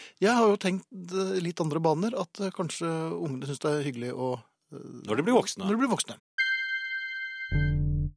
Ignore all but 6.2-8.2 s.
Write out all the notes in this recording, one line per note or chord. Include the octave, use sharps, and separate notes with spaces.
G6 C7
F1 D3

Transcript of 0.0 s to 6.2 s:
Jeg har jo tenkt eh, litt andre baner, at kanskje ungene syns det er hyggelig å Når de blir voksne. Når de blir voksne.